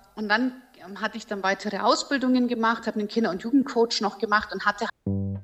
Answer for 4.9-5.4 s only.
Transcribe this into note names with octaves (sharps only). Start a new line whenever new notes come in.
G2